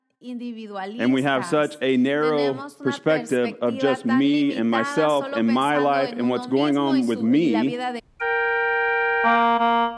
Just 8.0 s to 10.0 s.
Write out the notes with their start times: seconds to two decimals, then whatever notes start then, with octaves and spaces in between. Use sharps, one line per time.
8.20 A#4 G5
9.24 A#3
9.59 A#3